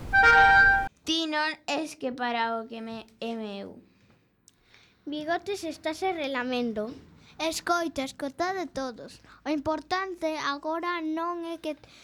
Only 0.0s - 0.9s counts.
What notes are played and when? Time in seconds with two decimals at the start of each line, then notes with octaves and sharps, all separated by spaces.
0.14 G5
0.23 A#4
0.32 G5